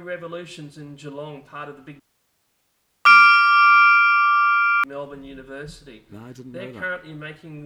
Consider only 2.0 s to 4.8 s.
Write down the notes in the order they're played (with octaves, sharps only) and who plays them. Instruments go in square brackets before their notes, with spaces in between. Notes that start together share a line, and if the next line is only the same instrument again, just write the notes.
[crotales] D6 F6 D7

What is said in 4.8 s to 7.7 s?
Melbourne University. No, I didn't know. They're currently making